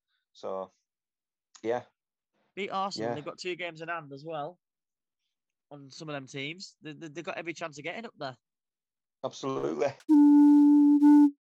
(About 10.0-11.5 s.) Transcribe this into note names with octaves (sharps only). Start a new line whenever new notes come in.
D#4
D4
D4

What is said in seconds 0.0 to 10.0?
So, yeah, beat Arsenal. Yeah. They've got two games in hand as well. On some of them teams, they, they, they've got every chance of getting up there. Absolutely.